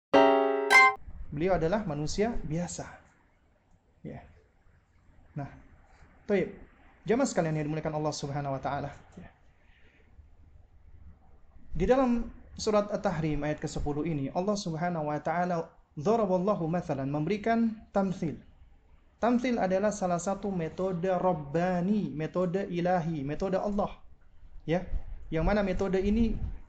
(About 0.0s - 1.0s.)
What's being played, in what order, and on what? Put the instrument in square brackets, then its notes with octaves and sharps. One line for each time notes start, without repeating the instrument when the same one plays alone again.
[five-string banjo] C#4 G4 [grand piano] G#4 E5 A#5
[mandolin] G5 B5 C6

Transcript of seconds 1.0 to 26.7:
Beliau adalah manusia biasa. Ya. Nah, Taib. Jamaah sekalian yang dimuliakan Allah Subhanahu wa taala. Ya. Di dalam surat At-Tahrim ayat ke-10 ini Allah Subhanahu wa taala memberikan tamthil. Tamthil adalah salah satu metode rabbani, metode ilahi, metode Allah. Ya. Yang mana metode ini